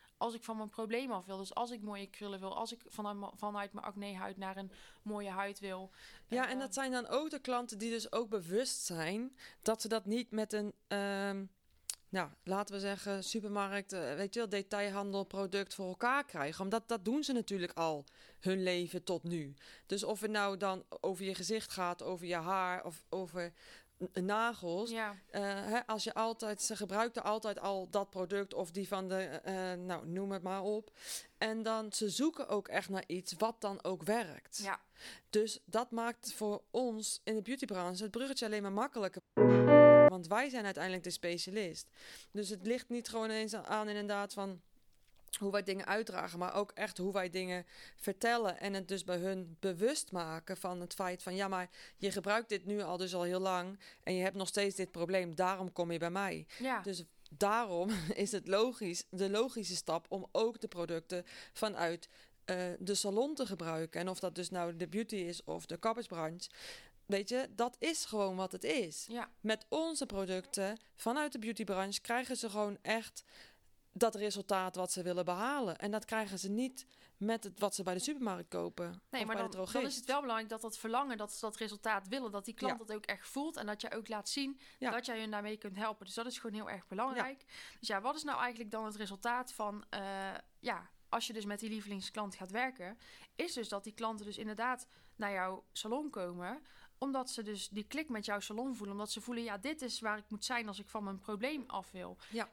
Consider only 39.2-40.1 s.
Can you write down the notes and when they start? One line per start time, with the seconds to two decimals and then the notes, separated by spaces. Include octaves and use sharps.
39.37 B2 G#3 B3
39.67 D4